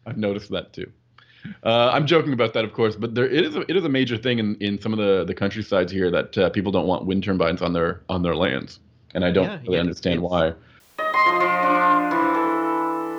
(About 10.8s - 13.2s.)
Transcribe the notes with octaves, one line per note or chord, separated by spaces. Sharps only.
D#5
C6
F3
F3
D4
E3
A4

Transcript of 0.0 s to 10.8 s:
I've noticed that too. Uh, I'm joking about that, of course, but there it is a, it is a major thing in, in some of the, the countrysides here that uh, people don't want wind turbines on their on their lands, and I don't Yeah, really yeah, understand why.